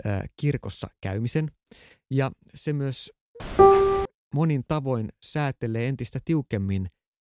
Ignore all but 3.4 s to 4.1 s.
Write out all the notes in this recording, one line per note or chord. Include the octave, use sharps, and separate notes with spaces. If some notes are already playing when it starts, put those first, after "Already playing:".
G4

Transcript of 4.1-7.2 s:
monin tavoin säätelee entistä tiukemmin